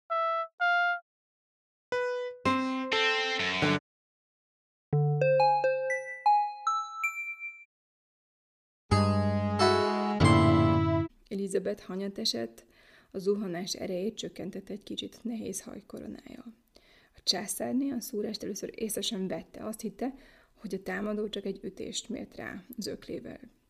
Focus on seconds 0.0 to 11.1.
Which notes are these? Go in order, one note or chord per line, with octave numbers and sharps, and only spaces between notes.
E5
F5
B4
C4 C5
C4 A4
F#2
D3 D#3 F#3 D4
D3
C5
G#5
C5
B6
G#5
E6
D7
G2 G#3 G#4
E4 F#4 A4
A#1 F#2 A2 D3 E4 C6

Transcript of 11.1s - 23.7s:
Elizabeth hanyat esett, a zuhanás erejét csökkentett egy kicsit nehéz hajkoronája. A császárné a szúrást először észre sem vette, azt hitte, hogy a támadó csak egy ütést mért rá zöklével.